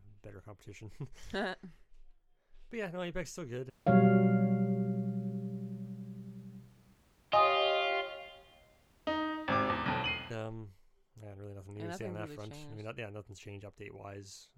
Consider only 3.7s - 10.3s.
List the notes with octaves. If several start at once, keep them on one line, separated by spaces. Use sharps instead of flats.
B2 F#3 G3 C#5 F5
F4 G4 C#5 D#5 G#5 D#6
D#4
G#1 C3 D6
E2
B1 F2
C7 D#7 F#7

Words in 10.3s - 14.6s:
Um, yeah, really nothing new Yeah, to say on that really front. I mean, not, yeah, nothing's changed update wise.